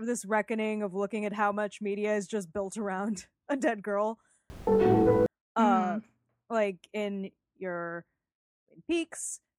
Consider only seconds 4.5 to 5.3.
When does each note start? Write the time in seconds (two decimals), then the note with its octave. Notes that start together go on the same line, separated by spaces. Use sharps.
4.67 G3 A4
4.81 F#4
4.85 A2
4.94 A4
5.02 A2 B4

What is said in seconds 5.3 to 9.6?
uh, Mhm. like in your Twin Peaks,